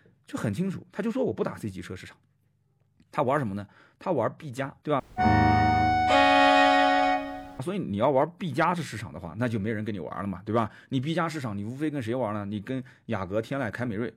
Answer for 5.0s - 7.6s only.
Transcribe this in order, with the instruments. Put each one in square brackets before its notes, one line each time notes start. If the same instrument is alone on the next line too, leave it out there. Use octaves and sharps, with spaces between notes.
[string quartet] D#2 G#2 [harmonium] F#5
[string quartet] C#4 D#5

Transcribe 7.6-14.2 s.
所以你要玩 B 加这市场的话，那就没人跟你玩了嘛，对吧？你 B 加市场，你无非跟谁玩呢？你跟雅阁、天籁、凯美瑞。